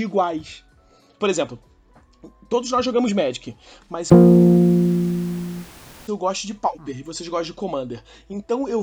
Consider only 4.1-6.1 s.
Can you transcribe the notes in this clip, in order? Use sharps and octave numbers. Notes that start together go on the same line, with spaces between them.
F3 A#3